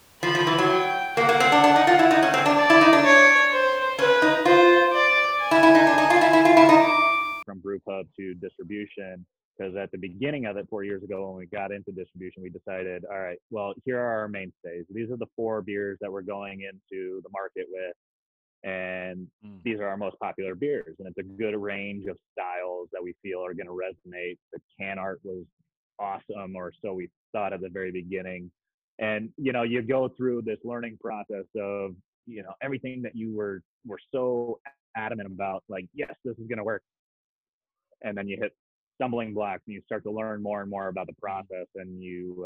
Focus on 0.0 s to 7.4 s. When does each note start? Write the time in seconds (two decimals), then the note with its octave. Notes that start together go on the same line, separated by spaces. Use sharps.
0.22 F3 B5
0.35 F3
0.47 E3
0.58 F#3
0.70 G5
1.17 A#3 F#5
1.29 A#3
1.40 C4
1.52 D4
1.64 D4
1.76 D#4
1.87 F4
1.99 E4
2.11 D#4
2.23 C#4
2.34 C4
2.46 D4
2.57 D5
2.70 E4
2.81 D#4
2.93 D4
3.05 C#5
3.52 C5
3.99 C#4 B4
4.22 D#4
4.45 F4 C5
4.93 D5
5.40 G#5
5.51 E4
5.63 E4
5.75 D#4
5.87 D4
5.98 D#4
6.10 F4
6.21 E4
6.33 E4
6.45 F4
6.57 E4
6.69 D#4
6.81 D6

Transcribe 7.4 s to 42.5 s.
from brew pub to distribution. Because at the beginning of it, four years ago, when we got into distribution, we decided, all right, well, here are our mainstays. These are the four beers that we're going into the market with. And Mm. these are our most popular beers and it's a good range of styles that we feel are going to resonate the can art was awesome or so we thought at the very beginning and you know you go through this learning process of you know everything that you were were so adamant about like yes this is going to work. And then you hit stumbling blocks and you start to learn more and more about the process and you